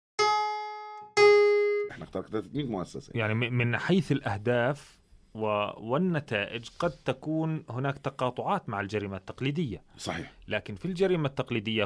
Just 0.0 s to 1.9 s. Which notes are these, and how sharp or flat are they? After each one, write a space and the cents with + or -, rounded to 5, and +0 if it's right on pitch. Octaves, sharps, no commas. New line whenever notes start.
G#4 +30
G#4 -10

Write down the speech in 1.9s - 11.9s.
إحنا اخترقنا 300 مؤسسة. يعني من حيث الأهداف والنتائج قد تكون هناك تقاطعات مع الجريمة التقليدية. صحيح. لكن في الجريمة التقليدية